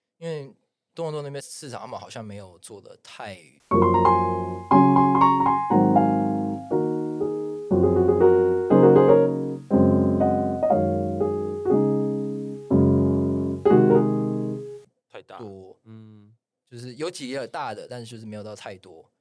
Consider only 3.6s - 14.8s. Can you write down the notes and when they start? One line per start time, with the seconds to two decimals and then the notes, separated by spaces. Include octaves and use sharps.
3.71 F#2 F3 A#3 C#6
3.82 C6
3.94 A#5
4.05 G#5 C6
4.71 C#3 F#3 C#4 G#5 C6
4.96 G#5 C6
5.15 C6
5.21 A#5 C#6
5.40 A#5
5.46 G#5 C6
5.70 G#2 D#3 F#3 C4 F#5 A#5
5.96 F5 G#5
6.71 D#3 A#3 D#4 F#4 A#4
7.20 G#4
7.71 F#2 F3 C4 F#4
7.83 G#4
7.96 F#4
8.08 G#4
8.20 F#4 A#4
8.70 C#3 F#3 A#3 D#4 G#4 C5
8.83 F#4 A#4
8.95 G#4 C5
9.08 A#4 C#5
9.70 F#2 C#3 G#3 C4
10.20 D#5 F#5
10.63 D#5
10.70 F#2 D#3 G#3 C#5 F5
11.20 G#4
11.65 F#4
11.70 C#3 G#3 D#4 G#4
12.70 F#2 C#3 G#3
13.65 G#4
13.70 C3 D#3 G#3 F#4
13.90 A#4
13.95 G#4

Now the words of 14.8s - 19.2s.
太大多，嗯，就是有几个大的，但是就是没有到太多。